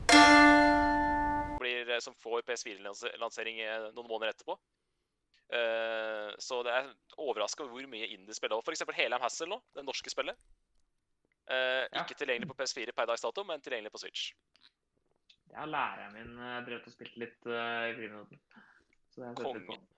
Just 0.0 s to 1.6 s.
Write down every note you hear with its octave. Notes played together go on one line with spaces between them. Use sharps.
D4 F5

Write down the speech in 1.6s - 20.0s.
blir, som får PS4-lansering noen måneder etterpå. Uh, så det er overraska over hvor mye indiespill det er. Eksempel Helheim Hassel nå, det norske spillet. Eh, Ja. Ikke tilgjengelig på PS4 per dags dato, men tilgjengelig på Switch. Ja, læreren min uh, drev og spilte litt uh, i friminutten. Kongen.